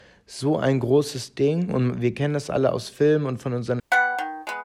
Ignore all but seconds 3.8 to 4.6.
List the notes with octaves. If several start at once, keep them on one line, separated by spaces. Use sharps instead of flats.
G3 B3 F#5
D#3
G#3 B3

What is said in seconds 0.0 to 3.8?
so ein großes Ding und wir kennen das alle aus Filmen und von unseren